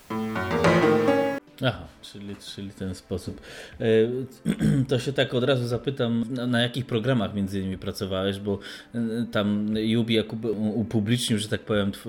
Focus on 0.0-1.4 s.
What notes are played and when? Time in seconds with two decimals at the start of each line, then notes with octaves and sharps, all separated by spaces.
0.10 A2
0.36 F#2
0.51 E2 A#3
0.64 A1 A2 E3 F3 C5 B6
0.81 A2 D#3 A#3
1.08 C#4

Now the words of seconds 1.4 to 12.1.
Aha, czyli, czyli ten sposób. E, to się tak od razu zapytam, na, jakich programach między innymi pracowałeś, bo tam Jubi jak upublicznił, że tak powiem,